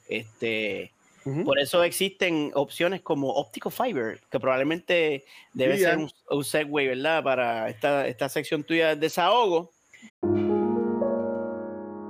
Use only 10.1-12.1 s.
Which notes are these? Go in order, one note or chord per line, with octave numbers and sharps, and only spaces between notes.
G#2 F4
G#4
A#3
A#4
C#5